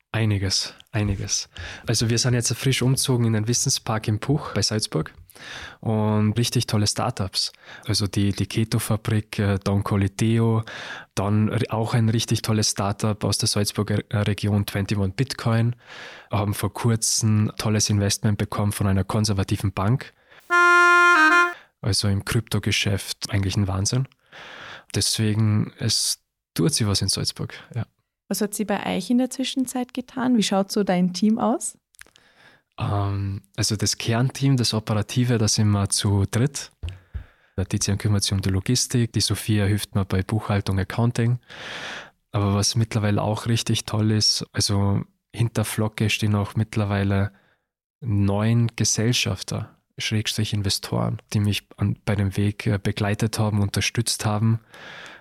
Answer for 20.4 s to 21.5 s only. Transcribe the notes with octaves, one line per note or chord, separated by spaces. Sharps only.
F4
D#4
F4